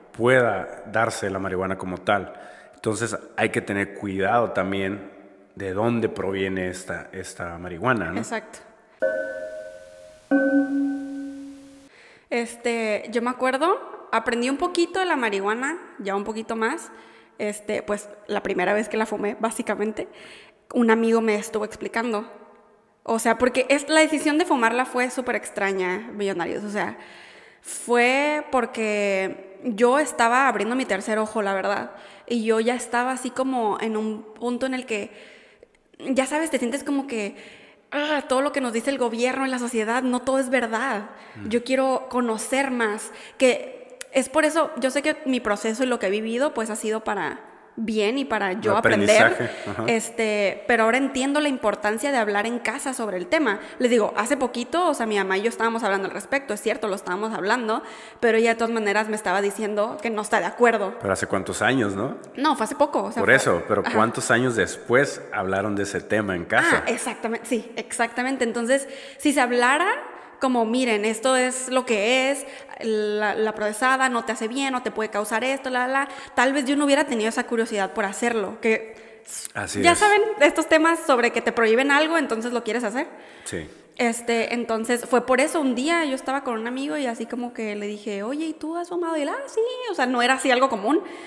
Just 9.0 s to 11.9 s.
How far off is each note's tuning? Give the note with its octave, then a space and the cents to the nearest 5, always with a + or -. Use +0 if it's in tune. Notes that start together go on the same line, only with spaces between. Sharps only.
C5 +40 D#5 +5
C#4 +0 C#5 -45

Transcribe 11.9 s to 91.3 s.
Este, yo me acuerdo, aprendí un poquito de la marihuana, ya un poquito más. Este, pues la primera vez que la fumé, básicamente, un amigo me estuvo explicando. O sea, porque es, la decisión de fumarla fue súper extraña, millonarios. O sea, fue porque yo estaba abriendo mi tercer ojo, la verdad. Y yo ya estaba así como en un punto en el que ya sabes, te sientes como que ah, todo lo que nos dice el gobierno y la sociedad, no todo es verdad. Yo quiero conocer más, que es por eso, yo sé que mi proceso y lo que he vivido, pues ha sido para bien y para yo aprender. ajá. Este, pero ahora entiendo la importancia de hablar en casa sobre el tema. Les digo, hace poquito, o sea, mi mamá y yo estábamos hablando al respecto, es cierto, lo estábamos hablando, pero ella de todas maneras me estaba diciendo que no está de acuerdo. Pero hace cuántos años, ¿no? No, fue hace poco. o sea, Por fue- eso, pero Ajá. ¿cuántos años después hablaron de ese tema en casa? Ah, exactamente, sí, exactamente. Entonces, si se hablara como, miren, esto es lo que es, la, la procesada no te hace bien, no te puede causar esto, la, la, tal vez yo no hubiera tenido esa curiosidad por hacerlo, que Así ya es. saben estos temas sobre que te prohíben algo, entonces lo quieres hacer. Sí. Este, entonces fue por eso un día yo estaba con un amigo y así como que le dije, oye, ¿y tú has fumado? Y él, ah, sí, o sea, no era así algo común,